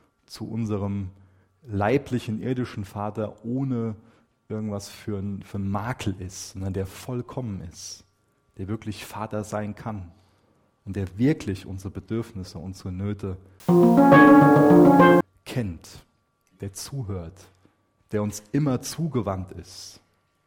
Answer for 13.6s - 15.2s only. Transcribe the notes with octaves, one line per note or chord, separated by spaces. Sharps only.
F3
A#3
C#4
D3 C#5
C#4
D3
D3
F3
C#4
F3 C5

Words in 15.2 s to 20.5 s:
kennt, der zuhört, der uns immer zugewandt ist.